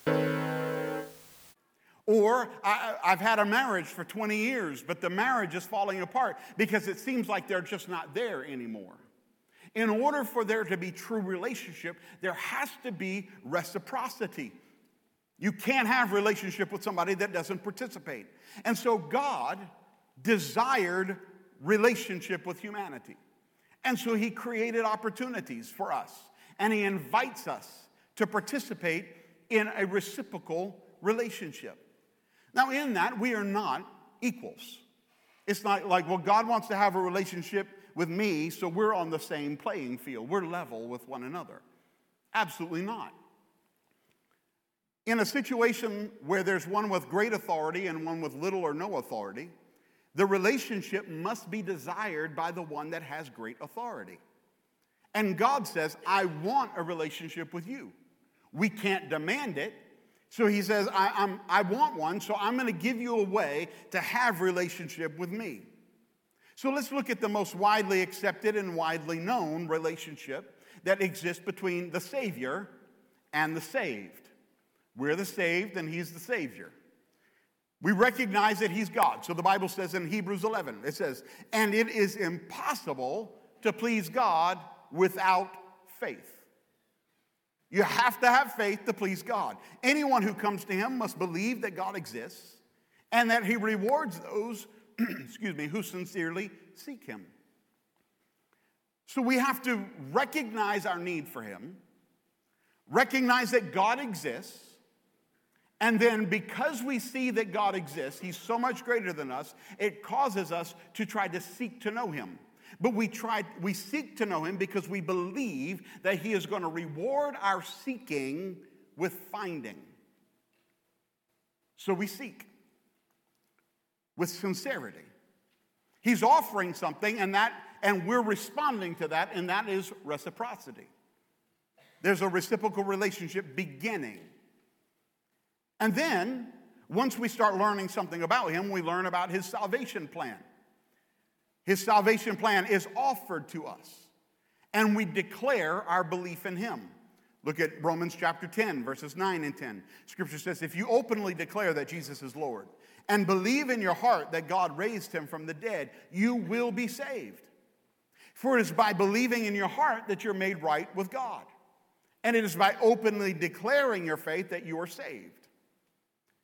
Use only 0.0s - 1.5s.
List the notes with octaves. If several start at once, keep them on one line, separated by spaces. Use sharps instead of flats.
D#3 C4 A4 B4 C#5